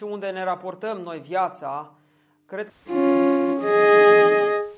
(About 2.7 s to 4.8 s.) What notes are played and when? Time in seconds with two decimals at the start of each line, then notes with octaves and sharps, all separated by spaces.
2.90 C#4 F4
3.62 G#4 D#5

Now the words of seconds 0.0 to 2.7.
unde ne raportăm noi viața, cred